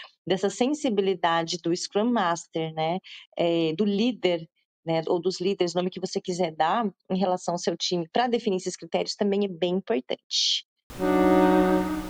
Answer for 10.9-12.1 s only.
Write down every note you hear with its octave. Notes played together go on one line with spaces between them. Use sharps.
F#3 D4 D#4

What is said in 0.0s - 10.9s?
dessa sensibilidade do Scrum Master, né? É, do líder, né? Ou dos líderes, nome que você quiser dar, em relação ao seu time, para definir esses critérios também é bem importante.